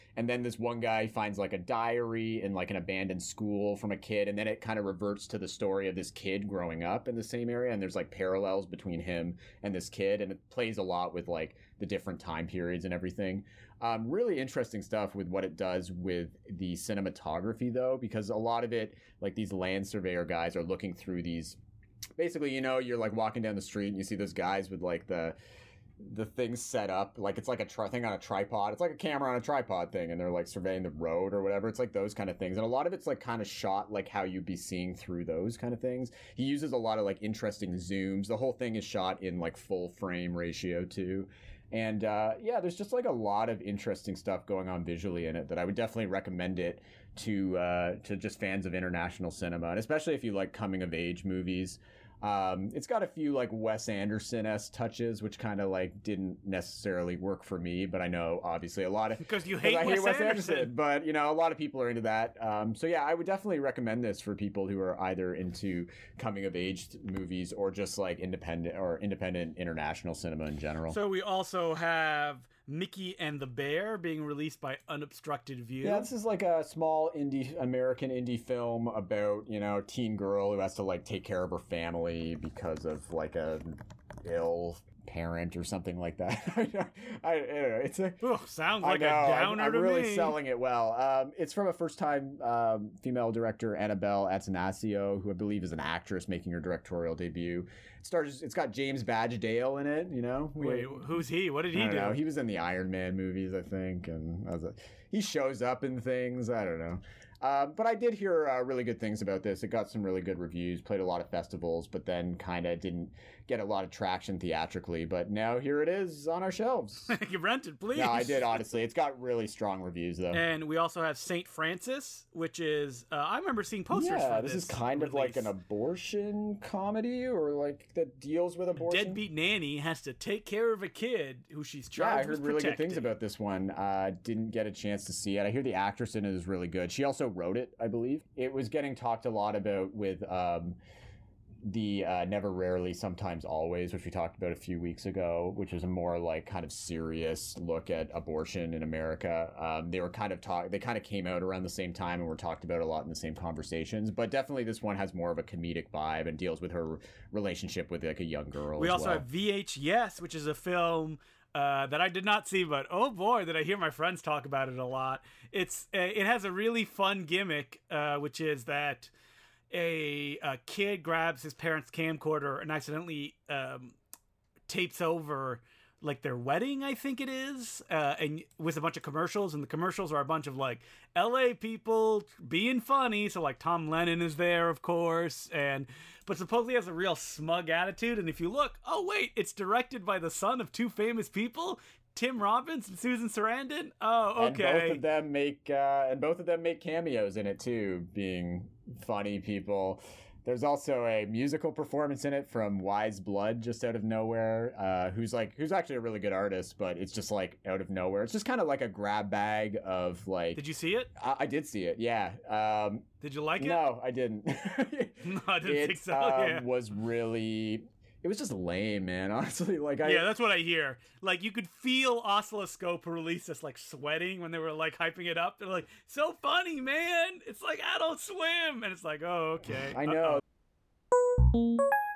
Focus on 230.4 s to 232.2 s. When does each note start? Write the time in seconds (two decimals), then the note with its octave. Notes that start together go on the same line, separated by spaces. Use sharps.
231.12 B4
231.38 B1
231.54 A#3
231.79 C#5
231.92 G#5